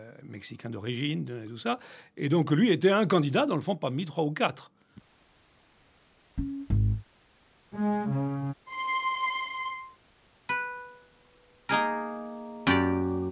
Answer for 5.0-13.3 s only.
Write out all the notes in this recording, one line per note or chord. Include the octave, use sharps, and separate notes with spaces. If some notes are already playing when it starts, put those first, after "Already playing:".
C#4
G#1
G#3
C#3
C6
B4
A#3 D#4 G#4 A#4
F#2 G4 D5